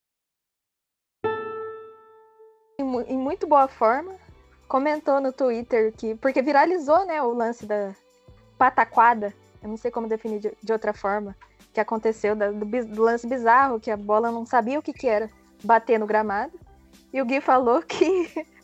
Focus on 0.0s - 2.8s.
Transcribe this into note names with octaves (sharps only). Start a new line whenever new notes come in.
A4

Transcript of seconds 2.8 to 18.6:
em, em muito boa forma, comentou no Twitter que. Porque viralizou, né, o lance da pataquada. Eu não sei como definir de, de outra forma. Que aconteceu, da- do, do lance bizarro, que a bola não sabia o que, que era bater no gramado. E o Gui falou que